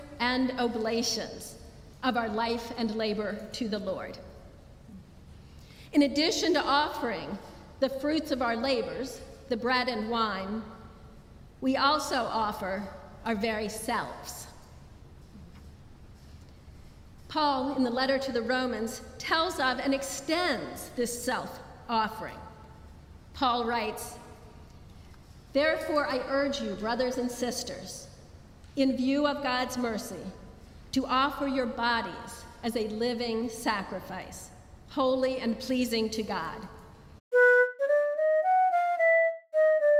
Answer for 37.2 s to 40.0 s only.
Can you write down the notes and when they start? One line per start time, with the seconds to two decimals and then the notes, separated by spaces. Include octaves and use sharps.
37.33 B4
37.80 C#5
37.88 D5
38.16 D#5
38.43 F#5
38.71 F5
38.98 E5
39.54 D#5
39.80 D5